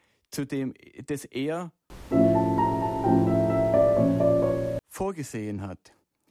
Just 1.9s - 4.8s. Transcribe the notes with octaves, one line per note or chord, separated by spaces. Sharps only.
A2 F3 C#4 E5
A5
A#5
A5
A2 F3 C#4 G5
E5
E5
D5
A#2 F3 C#4 C#5
D5
C#5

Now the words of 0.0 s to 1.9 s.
zu dem, das er